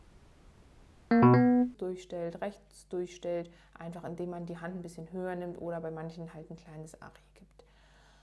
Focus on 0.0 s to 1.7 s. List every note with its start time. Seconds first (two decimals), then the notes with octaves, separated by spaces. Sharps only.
1.11 A#3
1.22 B2
1.34 B3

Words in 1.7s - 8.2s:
durchstellt, rechts durchstellt, einfach indem man die Hand ein bisschen höher nimmt oder bei manchen halt ein kleines Ari gibt.